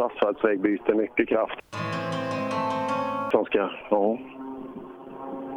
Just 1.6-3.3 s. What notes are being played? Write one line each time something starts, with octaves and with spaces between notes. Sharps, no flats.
A2 E3 G#3
C4
C4
G#3
A3
C4
C#4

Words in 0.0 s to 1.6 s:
asfaltsvägbyte, mycket kraft